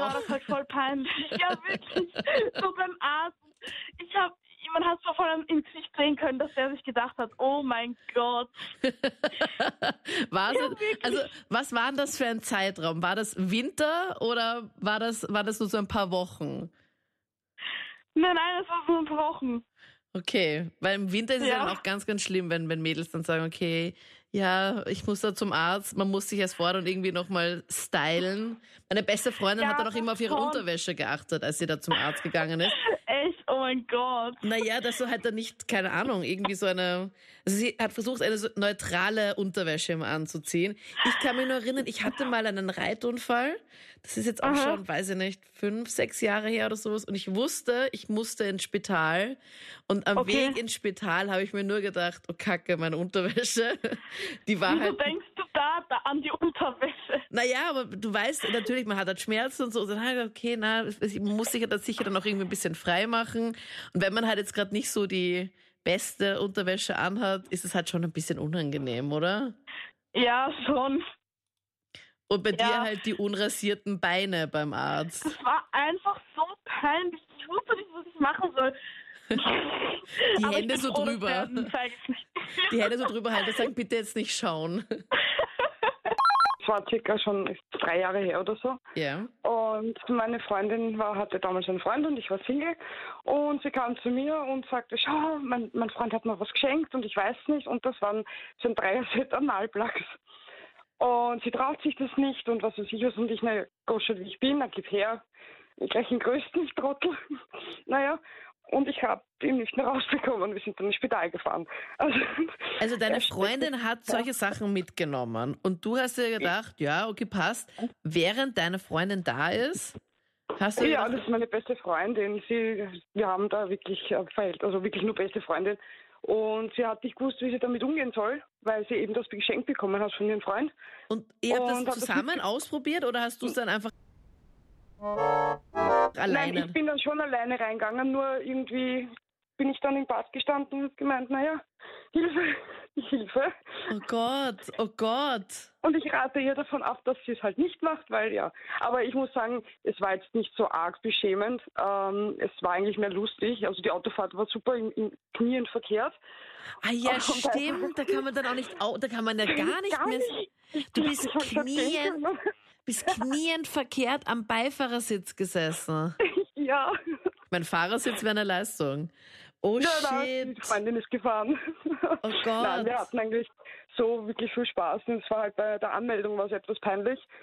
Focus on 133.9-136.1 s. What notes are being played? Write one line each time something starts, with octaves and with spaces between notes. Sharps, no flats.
G#3
D3 A#3 A4 C#5
F#2 A3 E4 G4 E5 G#5
C4 F4 G4 A#4 D5 G5